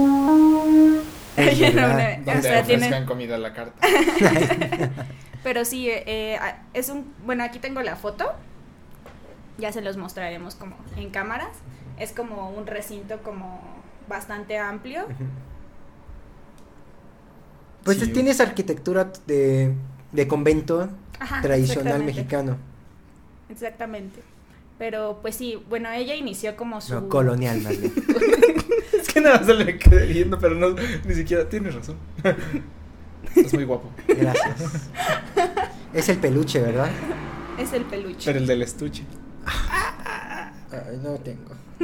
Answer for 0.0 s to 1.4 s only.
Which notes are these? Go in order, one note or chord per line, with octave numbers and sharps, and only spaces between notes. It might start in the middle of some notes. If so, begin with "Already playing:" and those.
Already playing: C#4
D#4